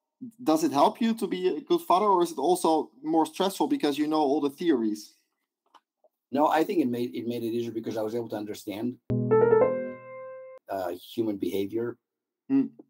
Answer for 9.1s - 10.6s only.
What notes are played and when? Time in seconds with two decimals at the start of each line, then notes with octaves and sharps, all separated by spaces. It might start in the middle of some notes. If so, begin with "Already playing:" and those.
Already playing: B2 G#3
9.31 A4
9.41 A#4
9.51 A4
9.61 C5